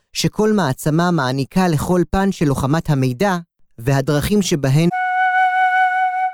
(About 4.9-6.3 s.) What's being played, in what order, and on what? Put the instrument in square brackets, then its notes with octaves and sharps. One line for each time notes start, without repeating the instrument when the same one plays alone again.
[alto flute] F#5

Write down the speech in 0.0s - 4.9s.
שכל מעצמה מעניקה לכל פן של לוחמת המידע, והדרכים שבהן